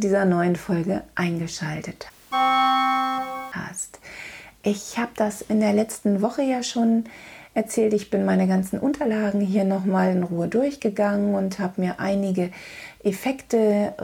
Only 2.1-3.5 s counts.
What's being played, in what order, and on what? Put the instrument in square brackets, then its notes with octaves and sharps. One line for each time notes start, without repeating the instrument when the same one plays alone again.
[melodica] C4 C#6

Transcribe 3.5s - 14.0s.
hast. Ich habe das in der letzten Woche ja schon erzählt. Ich bin meine ganzen Unterlagen hier nochmal in Ruhe durchgegangen und habe mir einige Effekte